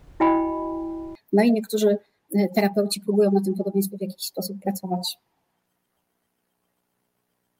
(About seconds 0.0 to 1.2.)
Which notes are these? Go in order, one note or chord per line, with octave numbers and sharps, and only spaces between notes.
E4 F#4 D#5 G5 G#5 B5